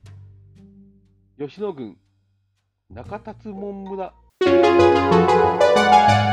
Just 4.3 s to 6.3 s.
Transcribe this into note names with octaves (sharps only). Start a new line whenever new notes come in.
F#4
F#2 C#4 F4
F4 G#4
F#2 G#4 B4
F4 G#4
F3 F#4 A4
G#4 B4
F#2
B4 D5
G#3 D5 F#5
F5 G#5
G#2 D5 F#5